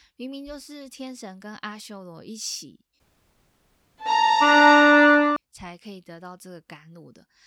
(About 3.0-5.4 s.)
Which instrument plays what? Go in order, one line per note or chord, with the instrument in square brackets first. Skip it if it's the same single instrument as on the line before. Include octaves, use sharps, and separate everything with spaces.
[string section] A5 A#5
[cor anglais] D4